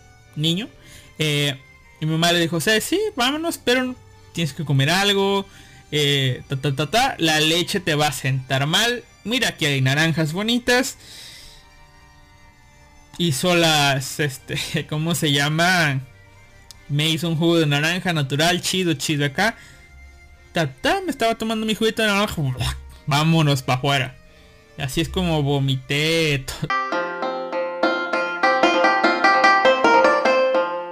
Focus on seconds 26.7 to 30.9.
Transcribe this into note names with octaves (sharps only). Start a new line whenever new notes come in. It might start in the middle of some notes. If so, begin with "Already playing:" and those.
Already playing: C4 G4
F3
C4
F3
C4 F4
F3 F4
C4 G4
F4
F3
G4
C4 F4
G4
F3
G4
C4 C5
A#4
F3
D5
C4 C5
F3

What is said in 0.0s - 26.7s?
Niño. Eh, y mi mamá le dijo, o sea, sí, vámonos, pero tienes que comer algo. Eh, ta, ta, ta, ta, la leche te va a sentar mal. Mira aquí hay naranjas bonitas. Hizo las, este, ¿cómo se llama? Me hizo un jugo de naranja natural, chido, chido acá me estaba tomando mi juguito de naranja. Vámonos para afuera. Así es como vomité